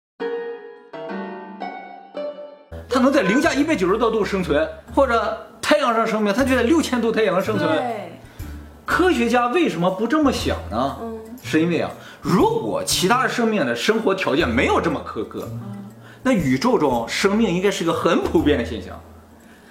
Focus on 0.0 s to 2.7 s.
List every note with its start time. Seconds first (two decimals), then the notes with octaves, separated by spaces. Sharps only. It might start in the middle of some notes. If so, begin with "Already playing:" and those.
0.20 B3 G#4 A#4
0.93 D#3 A4 E5
1.09 G3 A3 D#4 F4 F#4
1.60 G4 F#5
2.15 A4 D5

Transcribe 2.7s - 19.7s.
它能在零下一百九十多度生存，或者太阳上生命，它就在六千度太阳生存。对。科学家为什么不这么想呢？嗯，是因为啊，如果其他生命的生活条件没有这么苛刻，那宇宙中生命应该是个很普遍的现象。